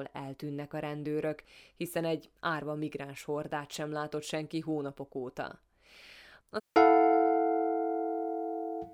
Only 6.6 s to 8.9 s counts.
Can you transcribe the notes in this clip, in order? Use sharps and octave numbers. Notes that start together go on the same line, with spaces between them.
E4 A4 F5 F#5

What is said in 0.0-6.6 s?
eltűnnek a rendőrök, hiszen egy árva migráns hordát sem látott senki hónapok óta. A